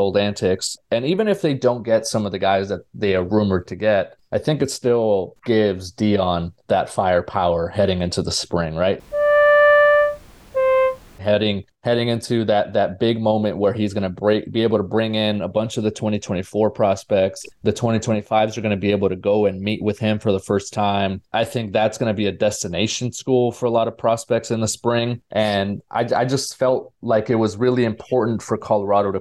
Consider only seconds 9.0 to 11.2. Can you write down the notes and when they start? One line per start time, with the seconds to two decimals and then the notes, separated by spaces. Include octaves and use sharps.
9.14 D5
10.56 C5